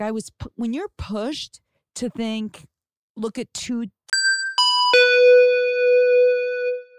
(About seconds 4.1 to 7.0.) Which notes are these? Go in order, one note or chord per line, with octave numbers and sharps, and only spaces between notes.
G6
B5
B4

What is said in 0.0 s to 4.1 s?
I was, when you're pushed to think, look at two